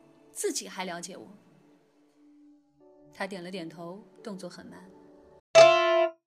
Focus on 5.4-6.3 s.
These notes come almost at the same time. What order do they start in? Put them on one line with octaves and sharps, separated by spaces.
E4 G#4 F4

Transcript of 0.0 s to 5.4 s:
自己还了解我。他点了点头，动作很慢。